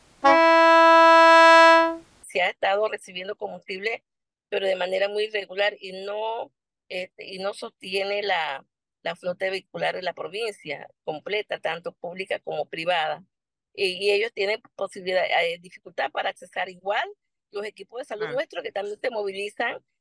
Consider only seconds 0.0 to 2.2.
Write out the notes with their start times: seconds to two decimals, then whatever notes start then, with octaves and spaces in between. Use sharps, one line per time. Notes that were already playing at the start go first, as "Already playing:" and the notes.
0.25 C#4 E4